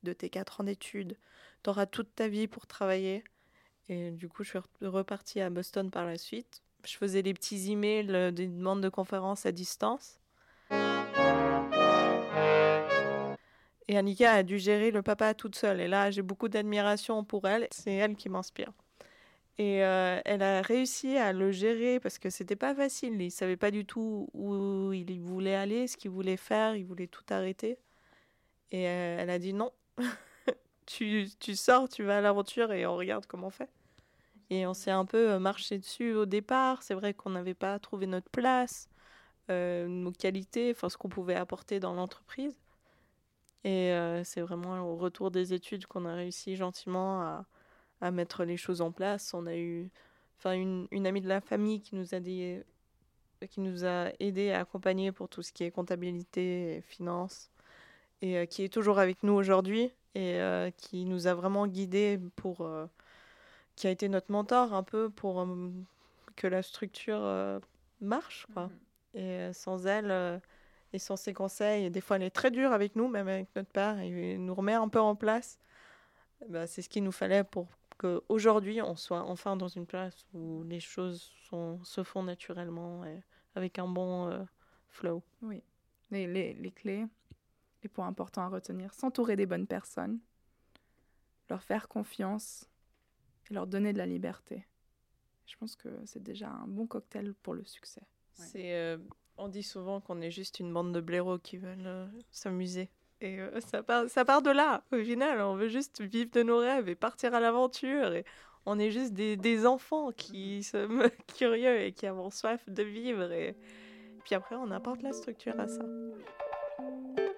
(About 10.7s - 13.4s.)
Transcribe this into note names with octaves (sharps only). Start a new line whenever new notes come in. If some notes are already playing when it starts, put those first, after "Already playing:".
Already playing: A#2 G#3 C#4
D#2 C#3 A#3 C#4 C#5
G#2 D#3 F#3 A#3 D#5
G#2 D#3 G#3
C#2 C#3 G#3 C#5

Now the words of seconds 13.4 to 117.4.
Et Annika a dû gérer le papa toute seule. Et là, j'ai beaucoup d'admiration pour elle. C'est elle qui m'inspire. Et euh, elle a réussi à le gérer parce que c'était pas facile. Il savait pas du tout où il voulait aller, ce qu'il voulait faire. Il voulait tout arrêter. Et euh, elle a dit non. tu, tu sors, tu vas à l'aventure et on regarde comment on fait. Et on s'est un peu euh, marché dessus au départ. C'est vrai qu'on n'avait pas trouvé notre place, euh, nos qualités, enfin ce qu'on pouvait apporter dans l'entreprise. Et euh, c'est vraiment au retour des études qu'on a réussi gentiment à, mettre les choses en place. On a eu une, amie de la famille qui nous a dit, qui nous a à accompagner pour tout ce qui est comptabilité et finance, et qui est toujours avec nous aujourd'hui et qui nous a vraiment guidés pour qui a été notre mentor un peu pour euh, que la structure euh, marche. Quoi. Mhm. Et euh, sans elle et sans ses conseils, et des fois elle est très dure avec nous, même avec notre père, et nous remet un peu en place. Bah, c'est ce qu'il nous fallait pour qu'aujourd'hui on soit enfin dans une place où les choses sont, se font naturellement et avec un bon flow. Oui. Les, les, les clés, les points importants à retenir, s'entourer des bonnes personnes, leur faire confiance, et leur donner de la liberté. Je pense que c'est déjà un bon cocktail pour le succès. C'est, euh, on dit souvent qu'on est juste une bande de blaireaux qui veulent euh, s'amuser. Et euh, ça, part, ça part de là, au final. On veut juste vivre de nos rêves et partir à l'aventure. Et on est juste des, des enfants qui sont curieux et qui avons soif de vivre. Et puis après, on apporte la structure à ça.